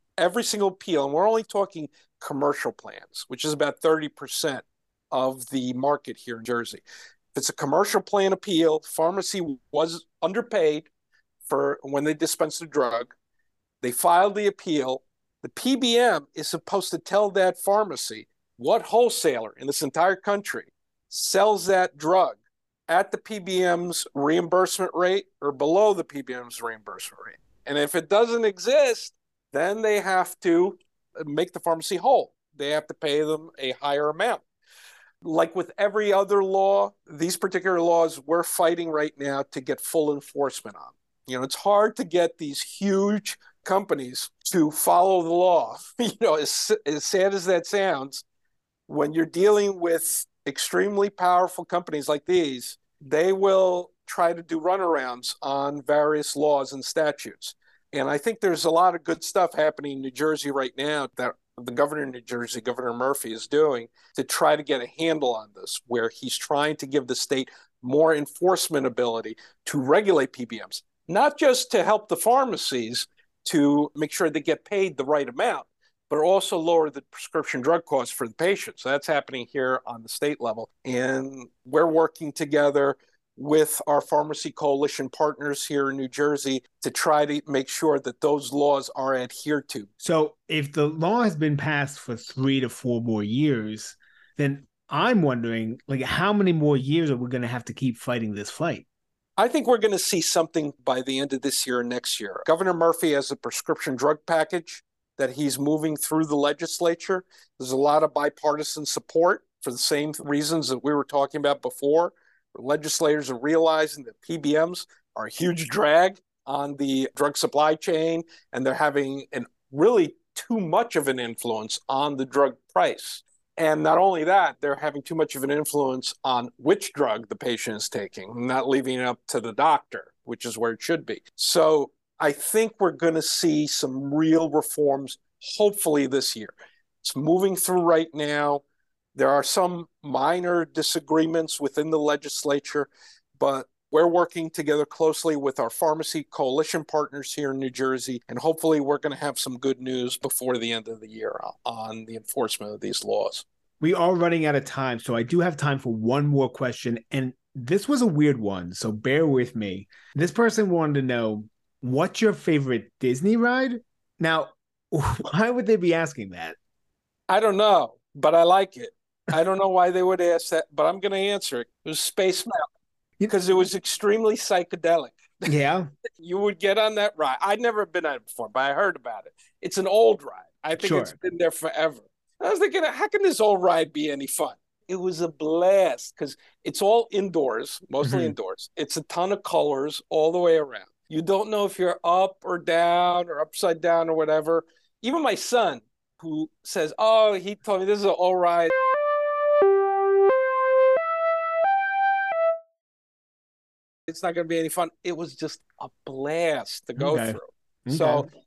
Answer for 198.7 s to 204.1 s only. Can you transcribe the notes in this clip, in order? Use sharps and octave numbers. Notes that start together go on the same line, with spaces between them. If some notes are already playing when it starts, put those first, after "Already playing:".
Already playing: C5
D5
G4
C5
E5
G5
E5